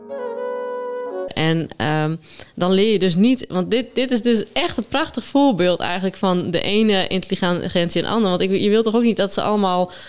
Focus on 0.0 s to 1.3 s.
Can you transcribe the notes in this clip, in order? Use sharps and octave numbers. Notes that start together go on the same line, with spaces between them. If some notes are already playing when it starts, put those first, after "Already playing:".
Already playing: G#2 G#3 A#3
C#3 C#4 C#5
B4
A#4
B4
C#3 C#4
F#4